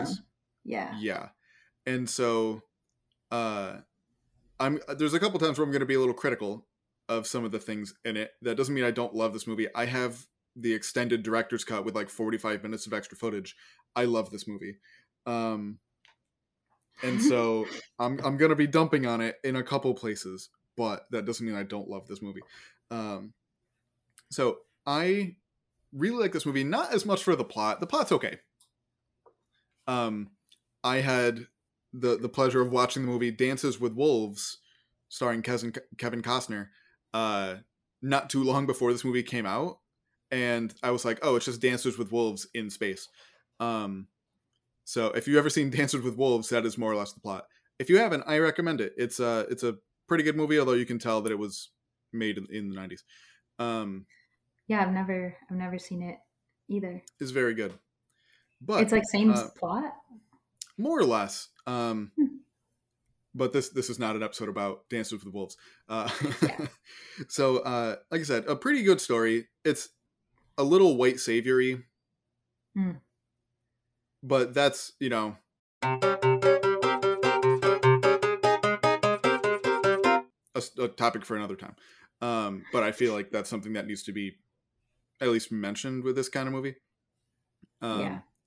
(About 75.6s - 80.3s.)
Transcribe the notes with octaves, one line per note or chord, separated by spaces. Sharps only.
C3
G3 C#4
C3
G3 C#4
G3
C4 G4 A#4
G3
C4 G4 A#4
C3
G3 C#4 G#4
C3
G3 C#4 G#4
G#3
D#4 G#4
G#3
D#4 G#4
G#3
C4 G4 A#4
G#3
C4 G4 A#4
G3
C4 F4 A#4